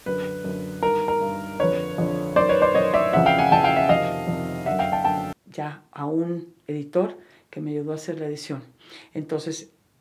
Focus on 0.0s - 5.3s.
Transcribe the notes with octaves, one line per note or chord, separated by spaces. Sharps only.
F#2 D3 B4
F#2 D3
G2 D#3 A#4
A#4
G2 D#3
F2 D3 B4 C#5
F2 D3
F#2 D#3 C5 D5
B4 C#5
C5 D5
F#2 D#3 C#5 D#5
D5 E5
F2 C#3 E3 E5 F#5
F5 G5
F#5 G#5
F2 C#3 E3 G5 A5
F5 G5
E5 F#5
F2 C3 D#3 D#5 F5
F2 C3 D#3
F#2 D3 E5 F#5
F5 G5
G5 A5
F#2 D3 G5 A5